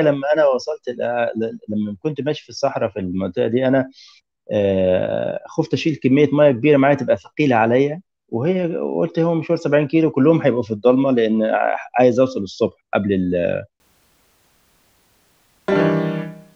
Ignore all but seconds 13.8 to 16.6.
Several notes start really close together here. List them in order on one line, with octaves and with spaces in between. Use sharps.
G3 D4 D#3 E3